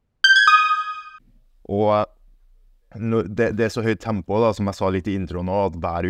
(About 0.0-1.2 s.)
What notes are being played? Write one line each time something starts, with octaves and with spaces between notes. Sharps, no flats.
G6
G#6
D#6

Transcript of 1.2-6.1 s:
Og uh, det, det, er så høyt tempo, da, som jeg sa litt i introen, at hver